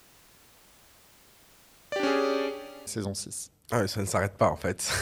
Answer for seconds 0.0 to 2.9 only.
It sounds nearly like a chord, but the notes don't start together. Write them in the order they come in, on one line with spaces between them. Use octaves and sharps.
D5 G4 D4 C#4 G#4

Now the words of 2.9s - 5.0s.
saison 6. Ah, ça ne s'arrête pas en fait.